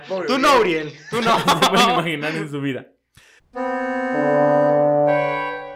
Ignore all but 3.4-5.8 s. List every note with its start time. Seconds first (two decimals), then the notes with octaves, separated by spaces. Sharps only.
3.55 B3 C4
4.14 D3
5.07 B4 C#5 G5